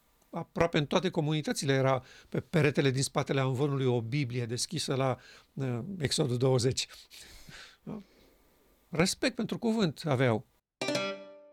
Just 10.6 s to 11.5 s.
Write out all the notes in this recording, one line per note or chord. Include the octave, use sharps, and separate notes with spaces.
G4
D4
G3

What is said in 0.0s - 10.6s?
aproape în toate comunitățile era pe peretele din spatele amvonului o Biblie deschisă la uh, Exodul 20. Respect pentru cuvânt aveau.